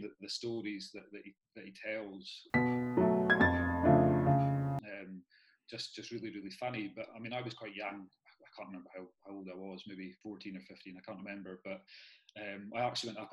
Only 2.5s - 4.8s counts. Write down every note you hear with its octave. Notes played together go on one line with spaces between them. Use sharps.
B2 B6
F#3 A3
G#6
F2 A6
C#3 F3 A3 D4
C#3